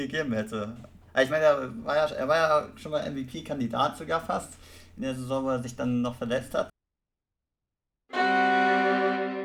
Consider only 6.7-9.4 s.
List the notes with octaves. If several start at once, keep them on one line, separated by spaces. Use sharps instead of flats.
G3 C4 F#4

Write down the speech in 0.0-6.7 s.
gegeben hätte. Ich meine, er war ja, er war ja schon mal MVP-Kandidat sogar fast in der Saison, wo er sich dann noch verletzt hat.